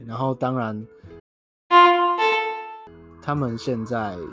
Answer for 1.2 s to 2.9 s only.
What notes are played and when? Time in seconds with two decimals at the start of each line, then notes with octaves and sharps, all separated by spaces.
1.72 F4
2.19 A4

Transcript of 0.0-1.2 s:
然后当然，